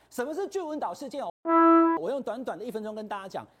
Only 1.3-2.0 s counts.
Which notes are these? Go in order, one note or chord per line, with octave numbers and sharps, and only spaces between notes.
E4